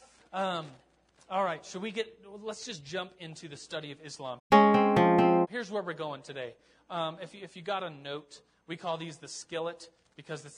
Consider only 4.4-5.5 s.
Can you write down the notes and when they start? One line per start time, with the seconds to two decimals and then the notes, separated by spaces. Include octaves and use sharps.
4.52 G#3 C#4
4.74 C4
4.96 F3
5.18 C4